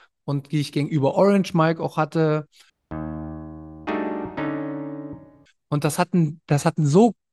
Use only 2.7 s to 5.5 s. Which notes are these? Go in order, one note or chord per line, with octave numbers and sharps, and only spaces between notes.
D#2
G3 A3 D4 D#4 F#4 G#4
D3 C#4 D#4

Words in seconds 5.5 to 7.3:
Und das hat, einen, das hat einen so